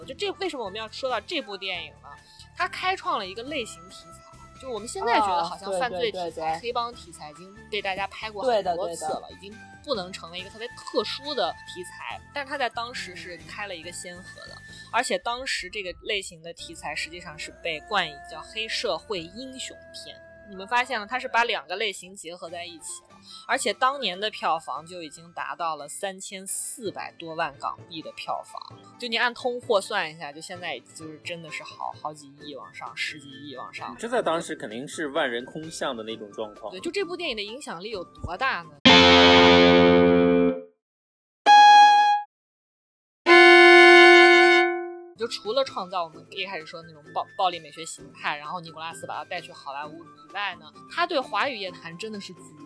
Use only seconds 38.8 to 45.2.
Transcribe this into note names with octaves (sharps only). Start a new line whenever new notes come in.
C4 A4
G#5
F4 F#5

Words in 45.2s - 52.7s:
就除了创造我们一开始说那种暴暴力美学形态，然后尼古拉斯把它带去好莱坞以外呢，它对华语乐坛真的是举